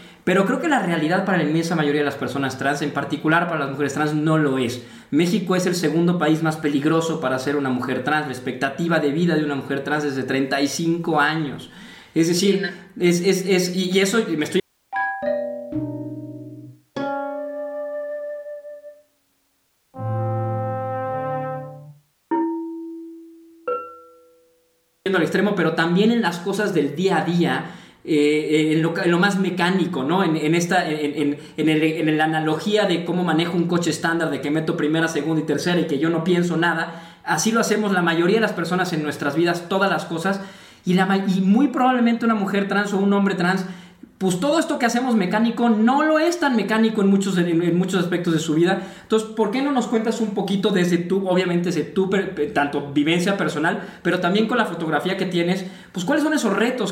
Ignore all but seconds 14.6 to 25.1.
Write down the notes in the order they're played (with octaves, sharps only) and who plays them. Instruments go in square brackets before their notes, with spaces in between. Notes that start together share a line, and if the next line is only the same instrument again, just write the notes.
[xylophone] G5 B5 G#6
[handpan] B3 [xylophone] D5 D#5
[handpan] B2 D4 D#4
[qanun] C#4 [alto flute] D5
[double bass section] A2 F3 [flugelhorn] C4
[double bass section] D3
[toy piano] E4
B4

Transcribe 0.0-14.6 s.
Pero creo que la realidad para la inmensa mayoría de las personas trans, en particular para las mujeres trans, no lo es. México es el segundo país más peligroso para ser una mujer trans. La expectativa de vida de una mujer trans es de 35 años. Es decir, es, es, es, y eso me estoy